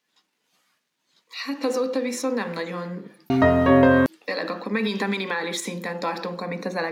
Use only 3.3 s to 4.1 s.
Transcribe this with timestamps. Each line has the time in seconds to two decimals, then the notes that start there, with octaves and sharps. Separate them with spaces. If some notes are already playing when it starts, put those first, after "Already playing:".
Already playing: C3 F5
3.41 F2 D#5
3.66 C3 C#5
3.83 C5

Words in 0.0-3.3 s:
hát azóta viszont nem nagyon